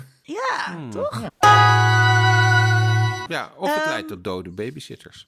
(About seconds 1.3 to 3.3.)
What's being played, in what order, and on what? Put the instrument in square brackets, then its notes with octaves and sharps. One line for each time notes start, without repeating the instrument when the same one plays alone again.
[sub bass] A2 [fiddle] F#4 B5 [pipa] G#4 [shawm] F#5